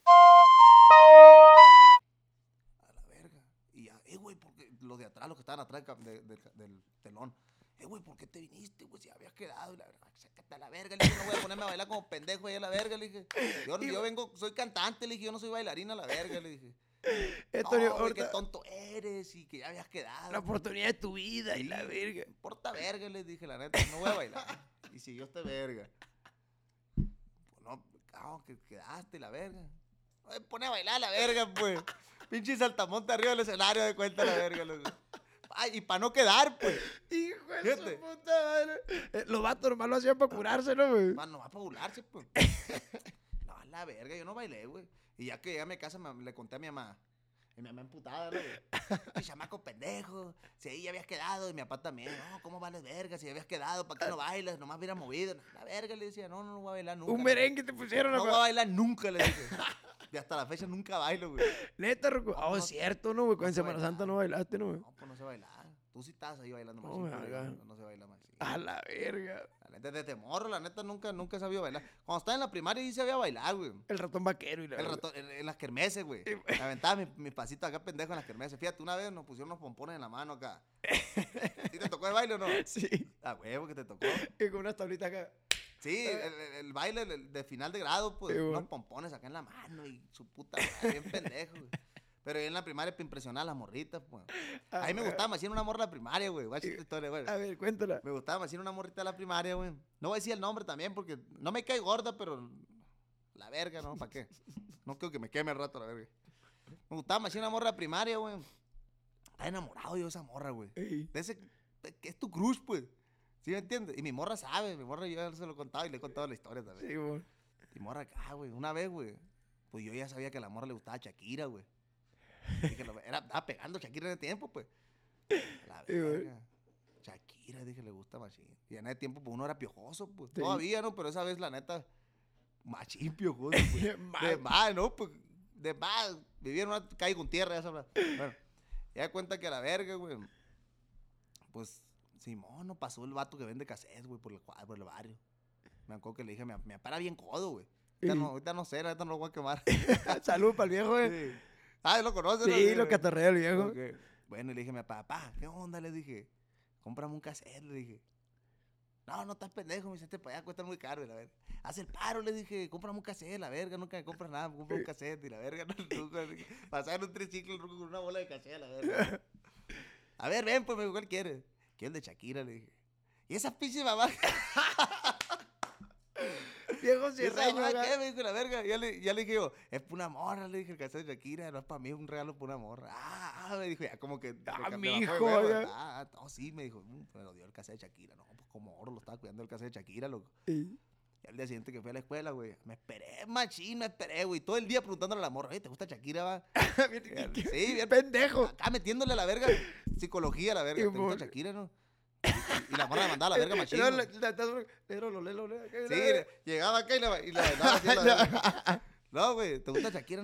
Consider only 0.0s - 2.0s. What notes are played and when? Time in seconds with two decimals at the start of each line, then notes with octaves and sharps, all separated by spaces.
0.07 F5 C6
0.59 A#5
0.90 D#5
1.57 B5